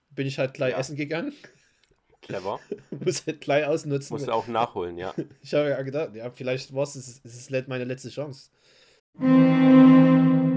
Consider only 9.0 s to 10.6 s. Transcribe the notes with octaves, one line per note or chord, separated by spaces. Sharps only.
D#3 E3 C4